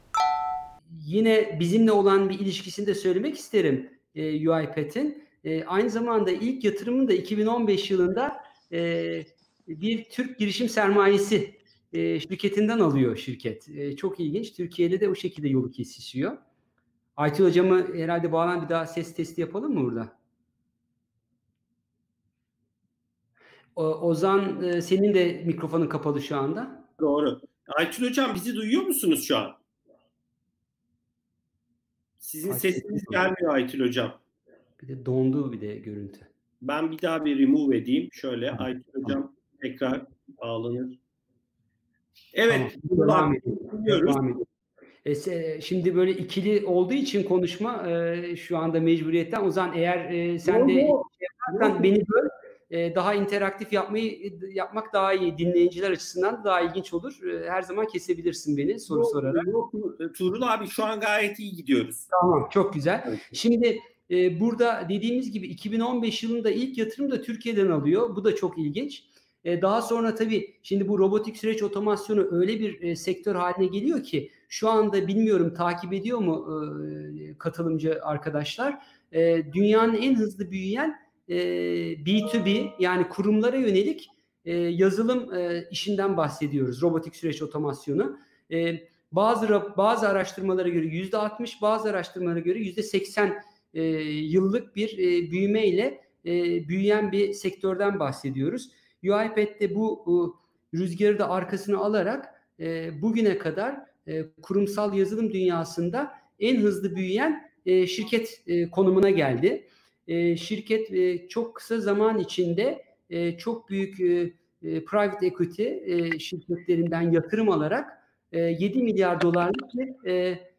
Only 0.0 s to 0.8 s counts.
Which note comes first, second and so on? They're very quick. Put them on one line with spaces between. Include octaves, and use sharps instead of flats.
E6 A5 F#5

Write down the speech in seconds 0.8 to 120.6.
yine bizimle olan bir ilişkisini de söylemek isterim e, UiPath'in. E, aynı zamanda ilk yatırımını da 2015 yılında e, bir Türk girişim sermayesi e, şirketinden alıyor şirket. E, çok ilginç. Türkiye'de de o şekilde yolu kesişiyor. Aytül hocamı herhalde bağlan bir daha ses testi yapalım mı burada? O, Ozan e, senin de mikrofonun kapalı şu anda. Doğru. Aytül hocam bizi duyuyor musunuz şu an? Sizin Aytül sesiniz hocam. gelmiyor Aytül hocam. Bir de dondu bir de görüntü. Ben bir daha bir remove edeyim. Şöyle Aytül hocam tekrar bağlanır. Evet. Tamam. Devam edelim. E, şimdi böyle ikili olduğu için konuşma e, şu anda mecburiyetten. O zaman eğer e, sen de şey yaparsan beni böl e, daha interaktif yapmayı yapmak daha iyi. Dinleyiciler açısından daha ilginç olur. E, her zaman kesebilirsin beni soru yok, sorarak. Yok, Tuğrul abi şu an gayet iyi gidiyoruz. Tamam çok güzel. Evet. Şimdi e, burada dediğimiz gibi 2015 yılında ilk yatırım da Türkiye'den alıyor. Bu da çok ilginç. E, daha sonra tabii şimdi bu robotik süreç otomasyonu öyle bir e, sektör haline geliyor ki şu anda bilmiyorum takip ediyor mu e, katılımcı arkadaşlar. E, dünyanın en hızlı büyüyen e, B2B yani kurumlara yönelik e, yazılım e, işinden bahsediyoruz. Robotik süreç otomasyonu. E, bazı bazı araştırmalara göre yüzde 60, bazı araştırmalara göre yüzde 80 e, yıllık bir e, büyümeyle e, büyüyen bir sektörden bahsediyoruz. UiPath'te bu e, rüzgarı da arkasına alarak e, bugüne kadar e, kurumsal yazılım dünyasında en hızlı büyüyen e, şirket e, konumuna geldi. E, şirket e, çok kısa zaman içinde e, çok büyük e, e, private equity e, şirketlerinden yatırım alarak e, 7 milyar dolarlık bir e,